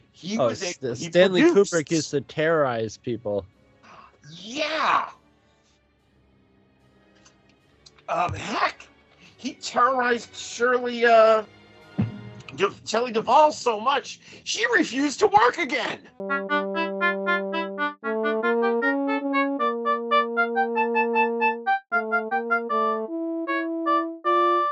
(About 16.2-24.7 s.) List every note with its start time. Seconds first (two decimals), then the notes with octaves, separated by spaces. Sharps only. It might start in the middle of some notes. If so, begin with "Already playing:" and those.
Already playing: G3
16.30 C#4
16.49 G3 D4
16.76 E4
17.01 F4
17.27 F4
17.53 E4
17.79 D4
18.04 A3 C#4
18.24 D4
18.43 A#3 F4
18.63 G4
18.82 C#4 A#4
19.08 A4
19.21 C#4
19.34 C#5
19.59 A#3 D5
19.86 D5
20.11 D5
20.37 F5
20.56 G5
20.76 A5
20.95 A5
21.15 A5
21.41 A5
21.67 G5
21.93 A3 F5
22.12 F5
22.31 A#3 G5
22.51 F5
22.70 A3 D5
23.09 E4
23.47 E4 C#5
23.86 D5
24.25 F4 D5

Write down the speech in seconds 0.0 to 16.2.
he Oh, was a, St- he Stanley produced- Kubrick used to terrorize people. Yeah. Um, heck, he terrorized Shirley, uh, De- Shelley Duvall so much she refused to work again.